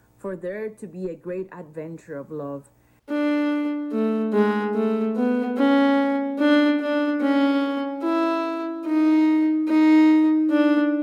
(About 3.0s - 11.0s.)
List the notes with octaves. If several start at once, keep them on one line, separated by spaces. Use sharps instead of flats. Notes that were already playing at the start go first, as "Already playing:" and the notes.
D4
A3
G#3
A3
B3
C#4
D4
D4
C#4
E4
D#4
D#4
D4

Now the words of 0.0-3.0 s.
For there to be a great adventure of love